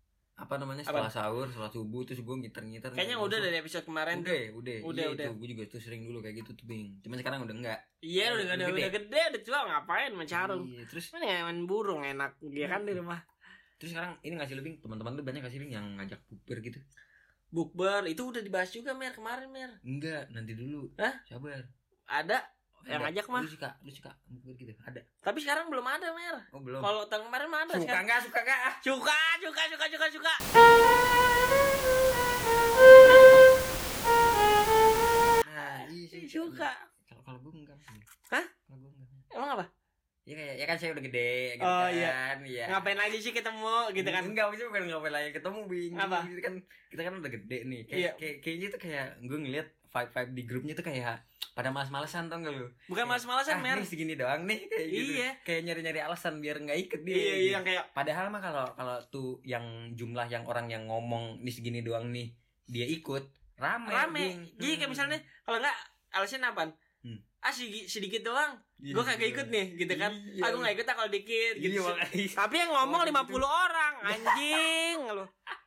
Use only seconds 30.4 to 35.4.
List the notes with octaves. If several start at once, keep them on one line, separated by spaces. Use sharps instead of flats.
A#4
B4
C#5
C5
B4
A#4
C5
C5
A#4
G#4
A4
A#4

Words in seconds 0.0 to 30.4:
apa namanya? Setelah sahur setelah subuh terus gue ngiter-ngiter. Kayaknya udah dari episode kemarin tuh. udah. Udah Udah, iya, udah. itu. Gue juga tuh sering dulu kayak gitu tuh bing. Cuman sekarang udah enggak. Iya udah gede, udah gede, udah tua ngapain main carung. iya terus Mana ya main burung enak. Ya kan di rumah. terus sekarang ini ngasih lu bing? Teman-teman lu banyak kasih bing yang ngajak bukber gitu? Bukber itu udah dibahas juga Mer kemarin Mer. enggak nanti dulu. Hah? sabar. Ada yang ngajak mah. lu suka lu suka bukber gitu ada Tapi sekarang belum ada Mer. oh belum Kalau tahun kemarin mah ada suka sekarang. enggak suka enggak ah Suka, suka, suka, suka, suka.